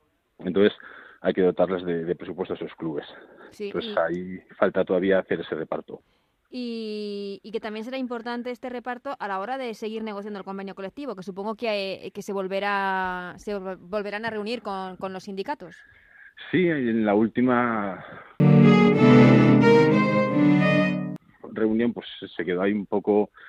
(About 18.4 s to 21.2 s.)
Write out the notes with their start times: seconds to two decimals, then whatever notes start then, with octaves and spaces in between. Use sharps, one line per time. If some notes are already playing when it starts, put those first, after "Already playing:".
Already playing: D3 F#3 A#3
18.63 G#4
18.96 C3 E3 G#3 B3 D4 A4
19.62 C3 D#3 G#3 A#4
19.95 C5
20.28 D3 F#3 B3 D4
20.61 D#5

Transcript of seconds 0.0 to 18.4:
Entonces, hay que dotarles de, de presupuesto a esos clubes. Sí, Entonces, y- ahí falta todavía hacer ese reparto. Y, y que también será importante este reparto a la hora de seguir negociando el convenio colectivo, que supongo que, eh, que se volverá se vol- volverán a reunir con, con los sindicatos. Sí, en la última